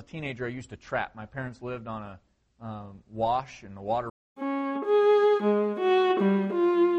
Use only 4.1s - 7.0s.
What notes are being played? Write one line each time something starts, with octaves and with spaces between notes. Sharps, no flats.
C#4
G#4
G#3
F#4
G3
F4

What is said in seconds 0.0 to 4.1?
teenager, I used to trap. My parents lived on a um, wash, and the water